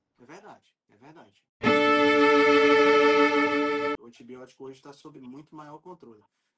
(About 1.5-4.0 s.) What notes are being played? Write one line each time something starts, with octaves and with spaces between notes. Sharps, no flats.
D4 A4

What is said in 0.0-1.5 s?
É verdade, é verdade.